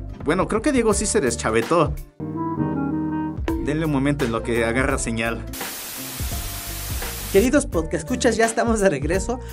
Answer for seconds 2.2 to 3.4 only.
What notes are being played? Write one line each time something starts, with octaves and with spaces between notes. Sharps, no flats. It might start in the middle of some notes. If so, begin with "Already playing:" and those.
Already playing: G2 D#3 A#3
E4
E2 D#3 G3 D#4
C#4
D#4
D#4